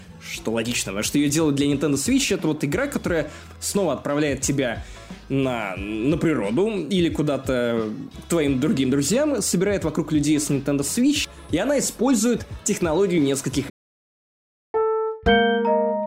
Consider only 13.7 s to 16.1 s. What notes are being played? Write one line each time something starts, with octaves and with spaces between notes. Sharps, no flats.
A4
G#3 A#3 F5 G6 C#7 G7
D#5 A#5